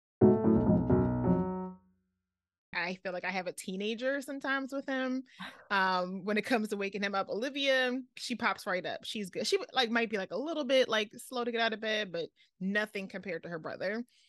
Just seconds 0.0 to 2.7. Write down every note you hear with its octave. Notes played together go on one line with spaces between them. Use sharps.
G#2 B2 A3
F#2 A2
B1
F2 G#2
B1 F#2
F2 F#3